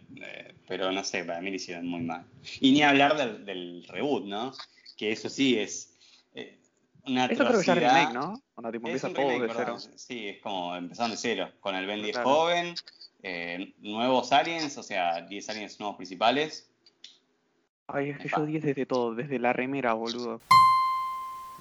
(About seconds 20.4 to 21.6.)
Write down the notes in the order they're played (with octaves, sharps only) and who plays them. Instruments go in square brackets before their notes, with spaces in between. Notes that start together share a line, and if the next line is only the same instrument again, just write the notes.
[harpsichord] C6